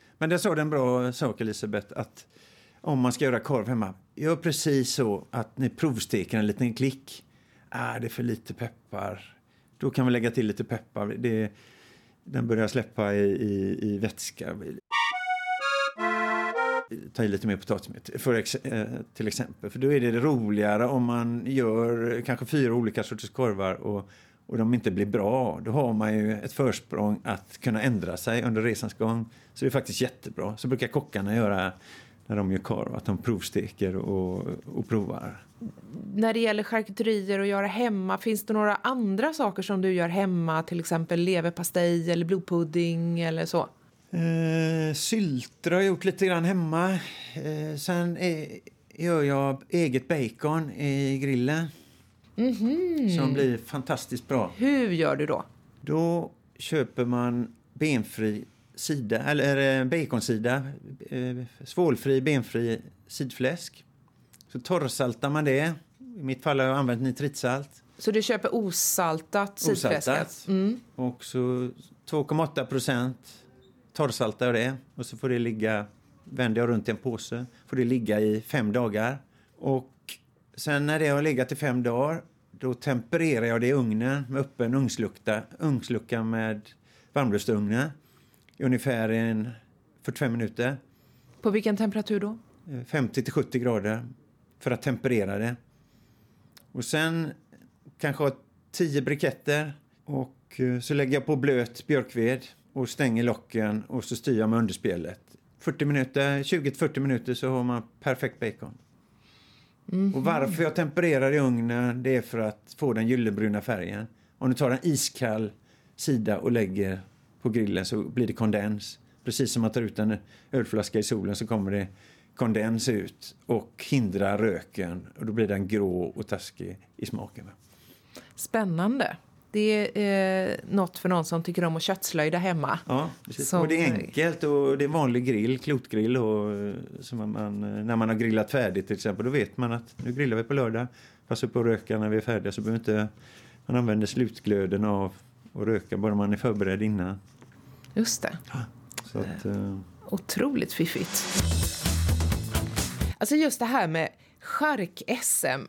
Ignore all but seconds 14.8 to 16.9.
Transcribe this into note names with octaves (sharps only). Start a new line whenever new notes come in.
A#5 B5 C#6 D6
F#5
C#5 D#6 F6
A3 F4 E5
C4 A#4